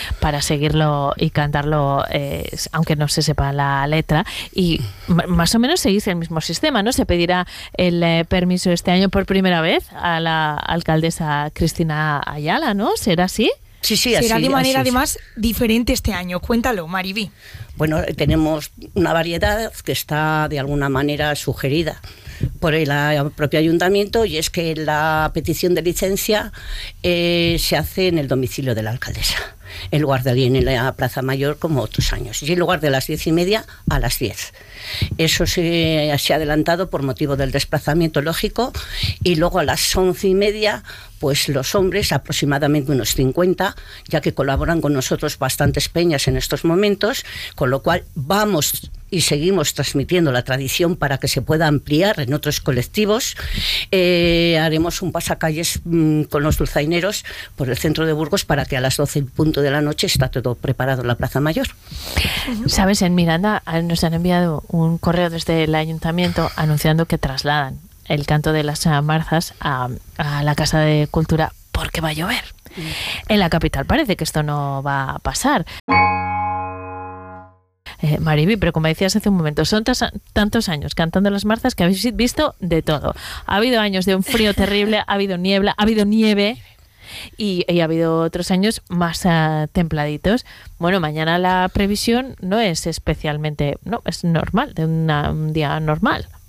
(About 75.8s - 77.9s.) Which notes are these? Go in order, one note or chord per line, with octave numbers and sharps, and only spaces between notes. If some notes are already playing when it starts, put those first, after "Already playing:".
F#2 G#5 C6 C#7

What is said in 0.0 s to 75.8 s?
para seguirlo y cantarlo, eh, aunque no se sepa la letra. Y más o menos seguís el mismo sistema, ¿no? Se pedirá el eh, permiso este año por primera vez a la alcaldesa Cristina Ayala, ¿no? ¿Será así? Sí, sí, Será así- de manera así además diferente este año. Cuéntalo, Maribí. Bueno, tenemos una variedad que está de alguna manera sugerida por el propio ayuntamiento y es que la petición de licencia eh, se hace en el domicilio de la alcaldesa, en lugar de allí en la Plaza Mayor como otros años, y en lugar de las diez y media a las diez. Eso se, se ha adelantado por motivo del desplazamiento lógico y luego a las once y media pues los hombres, aproximadamente unos 50, ya que colaboran con nosotros bastantes peñas en estos momentos, con lo cual vamos y seguimos transmitiendo la tradición para que se pueda ampliar en otros colectivos. Eh, haremos un pasacalles mm, con los dulzaineros por el centro de Burgos para que a las 12 en punto de la noche está todo preparado en la Plaza Mayor. Sabes, en Miranda ah, nos han enviado un correo desde el ayuntamiento anunciando que trasladan el canto de las marzas a, a la Casa de Cultura porque va a llover. En la capital parece que esto no va a pasar,